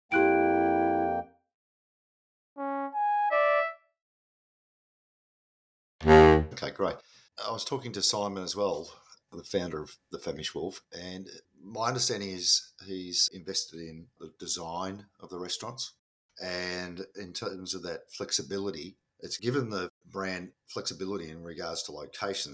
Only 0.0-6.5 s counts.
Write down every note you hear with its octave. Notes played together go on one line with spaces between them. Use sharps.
F2 A#3 E4 G4 G5 F#6 D7
C#4
G#5
D5 E5
D#2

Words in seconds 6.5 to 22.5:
Okay, great. I was talking to Simon as well the founder of the Famish Wolf, and my understanding is he's invested in the design of the restaurants. And in terms of that flexibility, it's given the brand flexibility in regards to location.